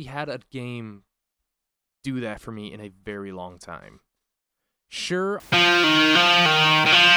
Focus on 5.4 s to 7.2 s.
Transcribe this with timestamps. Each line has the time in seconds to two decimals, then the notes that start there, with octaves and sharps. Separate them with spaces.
5.53 F3
5.84 D#3
6.15 F3
6.46 D#3
6.86 D#3
6.92 F3